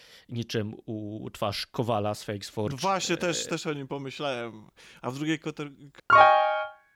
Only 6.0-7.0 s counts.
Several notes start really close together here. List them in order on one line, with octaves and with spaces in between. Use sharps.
F6 C#6 D#5 G#5 G5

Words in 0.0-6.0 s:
niczym u twarz Kowala z Fakes Forge. No właśnie, też, też o nim pomyślałem. A w drugiej,